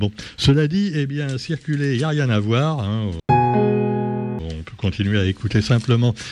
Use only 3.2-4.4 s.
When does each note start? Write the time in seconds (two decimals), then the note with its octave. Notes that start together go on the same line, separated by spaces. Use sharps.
3.29 B2 G#5
3.54 G#3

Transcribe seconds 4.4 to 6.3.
On peut continuer à écouter simplement